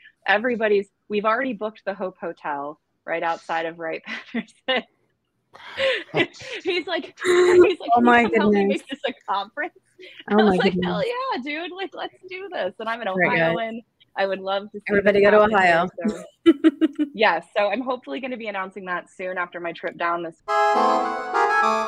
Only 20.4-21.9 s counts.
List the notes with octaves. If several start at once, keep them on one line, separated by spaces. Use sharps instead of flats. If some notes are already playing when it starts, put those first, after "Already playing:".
G#4 E5 C6
A3 B3 C4 E4 C6
F#5
F4 G4 G#4 A#4
A4 G#5
A3 D6 D#6